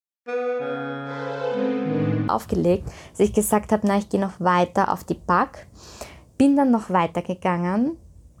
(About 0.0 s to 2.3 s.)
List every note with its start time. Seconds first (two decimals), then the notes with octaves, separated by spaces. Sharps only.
0.28 B3
0.60 C#3
1.02 A4 B4 C5
1.50 G#3 B3 C4
1.85 A2 D#3 G#3 D4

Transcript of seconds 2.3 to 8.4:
aufgelegt, dass ich gesagt habe, na, ich gehe noch weiter auf die Back. Bin dann noch weitergegangen